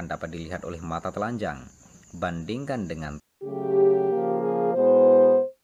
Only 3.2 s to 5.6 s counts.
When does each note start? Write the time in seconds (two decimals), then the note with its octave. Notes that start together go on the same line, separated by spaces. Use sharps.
3.44 C#3 F#3 A3 G4
4.10 C#3 F3 A#3
4.43 G#4
4.74 B2 G#3 B3 E4 C5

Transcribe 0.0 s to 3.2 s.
dapat dilihat oleh mata telanjang. Bandingkan dengan